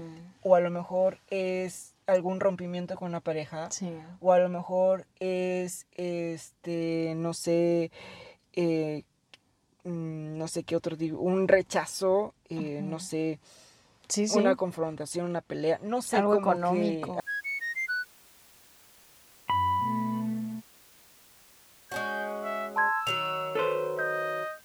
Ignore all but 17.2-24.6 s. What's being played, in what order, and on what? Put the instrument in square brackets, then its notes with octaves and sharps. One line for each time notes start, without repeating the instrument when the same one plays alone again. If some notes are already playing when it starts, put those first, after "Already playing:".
[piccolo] G#6
C#7
A#6
C7
F#6
[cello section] F#2 [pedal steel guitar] B5
[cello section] B2 A3
[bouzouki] G#3 C#4 F#4 [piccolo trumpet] G6
[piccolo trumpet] E5
[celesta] A5 C6 G#6 [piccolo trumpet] E6
[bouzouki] D#3 F#3 F#4 [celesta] F7
[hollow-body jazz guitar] A4 B4 C5
[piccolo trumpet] D#5 [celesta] G6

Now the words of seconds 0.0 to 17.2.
o a lo mejor es algún rompimiento con una pareja Sí. o a lo mejor es, este, no sé, eh, mm, no sé qué otro tipo, un rechazo, eh, no sé, Sí, sí. una confrontación, una pelea, no sé, Algo como que- económico.